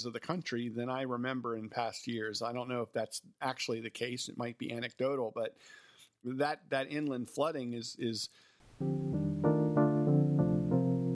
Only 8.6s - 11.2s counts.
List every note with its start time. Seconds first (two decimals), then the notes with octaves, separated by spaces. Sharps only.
8.80 D3 F3 C4 G4
9.12 F2 D#3 G3 D4
9.44 D#3 A3 D4 F4 A#4
9.76 D3 A3 D4 F4
10.07 D3 F3 C4
10.39 D2 C3 F3 A3 D4
10.71 C3 F3 C4 F4 A#4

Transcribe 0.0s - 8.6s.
of the country than I remember in past years. I don't know if that's actually the case. It might be anecdotal, but that that inland flooding is is